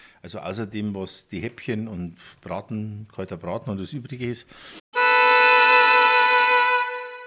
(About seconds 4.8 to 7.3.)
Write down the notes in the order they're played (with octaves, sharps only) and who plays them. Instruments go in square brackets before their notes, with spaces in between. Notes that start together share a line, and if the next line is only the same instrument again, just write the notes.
[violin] A4 E6 [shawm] B4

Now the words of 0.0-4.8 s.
also außerdem, was die Häppchen und Braten, kalter Braten und das Übrige ist,